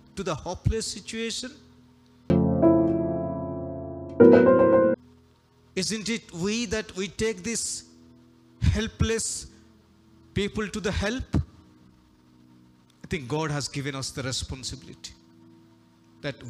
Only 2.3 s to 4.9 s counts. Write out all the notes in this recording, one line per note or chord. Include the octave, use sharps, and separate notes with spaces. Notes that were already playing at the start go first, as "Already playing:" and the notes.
Already playing: F2 C#3 F3 A3
E4
A2 F#3 B3 A#4
B4
C5
C5
C5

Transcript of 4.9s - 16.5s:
Isn't it we that we take this helpless people to the help? I think God has given us the responsibility that